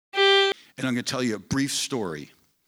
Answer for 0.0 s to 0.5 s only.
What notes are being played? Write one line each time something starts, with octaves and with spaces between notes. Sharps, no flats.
G4